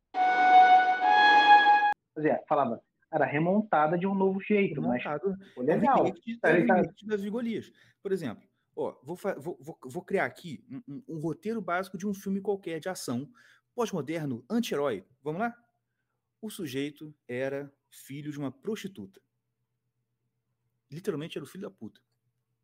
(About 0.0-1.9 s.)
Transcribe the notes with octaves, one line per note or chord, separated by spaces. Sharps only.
F#5
G#5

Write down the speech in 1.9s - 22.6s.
fazia, falava, era remontada de um novo jeito, Remontado, mas pô, legal. É tá, Davi Golias. Por exemplo, ó, vou, vou, vou, vou criar aqui um, um, um roteiro básico de um filme qualquer de ação, pós-moderno, anti-herói. Vamos lá? O sujeito era filho de uma prostituta. Literalmente era o filho da puta.